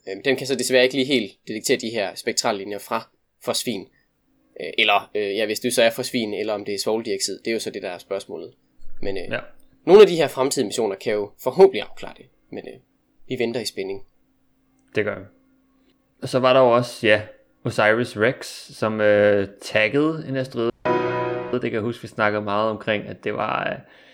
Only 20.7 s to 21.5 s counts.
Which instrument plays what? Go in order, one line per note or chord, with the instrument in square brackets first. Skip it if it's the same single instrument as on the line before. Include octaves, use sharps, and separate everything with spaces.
[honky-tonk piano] B2 F#3 D#4 F4 B4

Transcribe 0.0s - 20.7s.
Øh, den kan så desværre ikke lige helt detektere de her spektrallinjer fra fosfin. Øh, eller, øh, ja, hvis det så er fosfin, eller om det er svovldioxid. Det er jo så det, der er spørgsmålet. Men øh, ja. nogle af de her fremtidige missioner kan jo forhåbentlig afklare det. Men øh, vi venter i spænding. Det gør vi. Og så var der jo også, ja, Osiris Rex, som øh, taggede en asteroide.